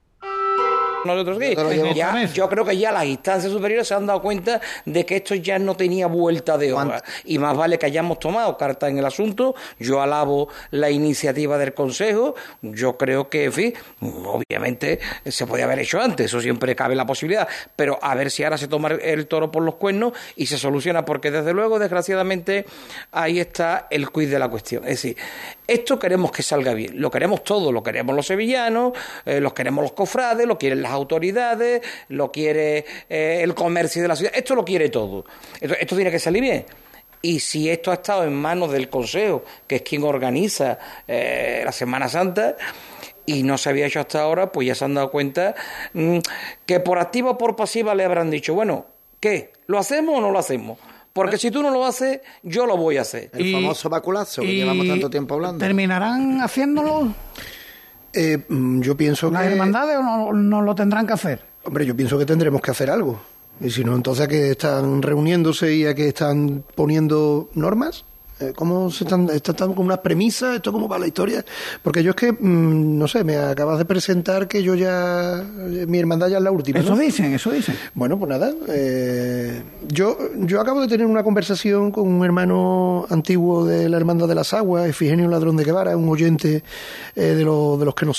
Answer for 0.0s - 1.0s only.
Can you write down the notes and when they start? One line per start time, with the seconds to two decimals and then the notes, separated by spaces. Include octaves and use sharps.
0.23 G4 E6
0.58 A#4 B4 C6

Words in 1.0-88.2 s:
nosotros que ya, yo creo que ya las instancias superiores se han dado cuenta de que esto ya no tenía vuelta de hoja. Y más vale que hayamos tomado carta en el asunto. Yo alabo la iniciativa del Consejo. Yo creo que, en fin, obviamente se podía haber hecho antes, eso siempre cabe la posibilidad, pero a ver si ahora se toma el toro por los cuernos y se soluciona, porque desde luego, desgraciadamente, ahí está el quiz de la cuestión. Es decir, esto queremos que salga bien, lo queremos todo, lo queremos los sevillanos, eh, los queremos los cofrades, lo quieren las autoridades, lo quiere eh, el comercio de la ciudad, esto lo quiere todo. Esto, esto tiene que salir bien. Y si esto ha estado en manos del Consejo, que es quien organiza eh, la Semana Santa, y no se había hecho hasta ahora, pues ya se han dado cuenta mm, que por activa o por pasiva le habrán dicho, bueno, ¿qué? ¿Lo hacemos o no lo hacemos? Porque si tú no lo haces, yo lo voy a hacer. El famoso baculazo que y- llevamos tanto tiempo hablando. ¿Terminarán haciéndolo Eh, mm, yo pienso las que... hermandades o no, no lo tendrán que hacer? Hombre, yo pienso que tendremos que hacer algo. Y si no, entonces a que están reuniéndose y a que están poniendo normas. Eh, ¿Cómo se están, están con unas premisas? ¿Esto cómo va la historia? Porque yo es que, mm, no sé, me acabas de presentar que yo ya, eh, mi hermandad ya es la última. Eso ¿no? dicen, eso dicen. Bueno, pues nada. eh, yo, yo acabo de tener una conversación con un hermano antiguo de la Hermandad de las Aguas, Efigenio Ladrón de Guevara, un oyente eh, de, lo- de los que nos